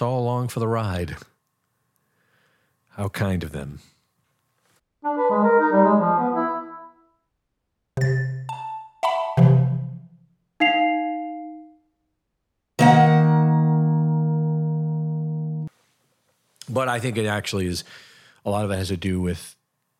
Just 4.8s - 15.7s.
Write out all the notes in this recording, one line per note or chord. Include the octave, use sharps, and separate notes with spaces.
D4
B4
G#3
A#4
D#4
G3
G#3
F3
B3
E4
C3 A6
A5
E5 F#5 A5 B5
C3 E3 F3
D#4 F5 C7 F7
D#3 A#3 F#5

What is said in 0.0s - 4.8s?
all along for the ride. How kind of them.